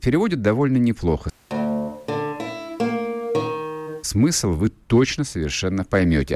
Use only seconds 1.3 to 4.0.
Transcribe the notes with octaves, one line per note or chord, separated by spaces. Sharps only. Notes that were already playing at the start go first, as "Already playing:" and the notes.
D2
D3
E4
A#3
D#3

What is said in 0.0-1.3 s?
Переводит довольно неплохо.